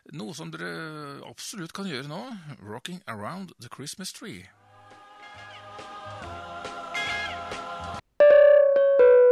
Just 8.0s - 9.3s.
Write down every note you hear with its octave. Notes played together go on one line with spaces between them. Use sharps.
D5
C#5
C#5
B4